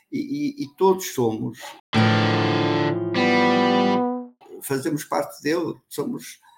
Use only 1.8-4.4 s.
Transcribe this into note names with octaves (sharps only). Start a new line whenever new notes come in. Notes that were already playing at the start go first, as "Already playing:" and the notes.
A2 D3 E3 F3 A#4
G3 B3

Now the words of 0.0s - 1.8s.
e, e, e todos somos,